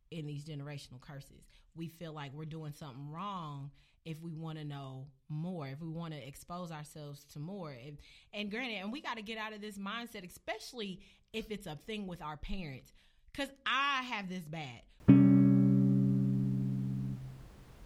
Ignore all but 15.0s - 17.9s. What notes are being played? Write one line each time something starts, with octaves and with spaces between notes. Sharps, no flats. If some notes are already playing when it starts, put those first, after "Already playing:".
C3 G3 C#4